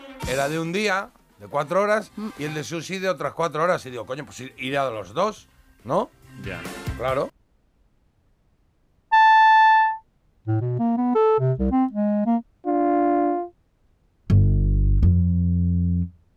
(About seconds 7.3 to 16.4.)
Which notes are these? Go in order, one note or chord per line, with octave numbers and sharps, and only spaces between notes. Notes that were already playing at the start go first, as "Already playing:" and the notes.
A5
A2
B2
A#3
B3
A4
C3
C2
C4
G#3
A#3
D4 F4
G1
F2